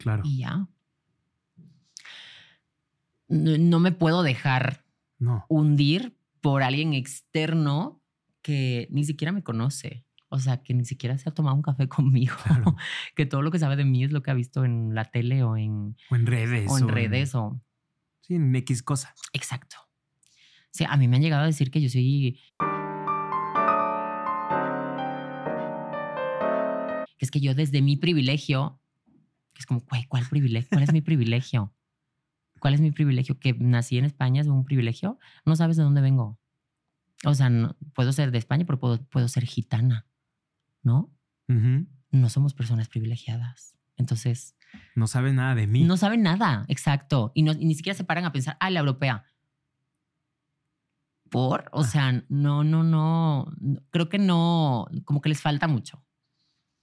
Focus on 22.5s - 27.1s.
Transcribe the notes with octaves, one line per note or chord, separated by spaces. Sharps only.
D#3 G3 D4 D6
D6
C6
F#3 A3 D4 D6
D#6
D6
C6
D3 F#3 C4 D#4 A5
G5
D#3 F#3 A#3 D4 D#5
D5
C5
F#3 A3 C4 D#4 D#5
D#5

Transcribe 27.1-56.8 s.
Que es que yo desde mi privilegio... Que es como, güey, ¿cuál privilegio? ¿Cuál es mi privilegio? ¿Cuál es mi privilegio? Que nací en España es un privilegio. No sabes de dónde vengo. O sea, no, puedo ser de España, pero puedo, puedo ser gitana, ¿no? No somos personas privilegiadas. Entonces, No sabe nada de mí. no saben nada, exacto. Y, no, y ni siquiera se paran a pensar, ah, la europea. ¿Por? O sea, no, no, no. Creo que no, como que les falta mucho.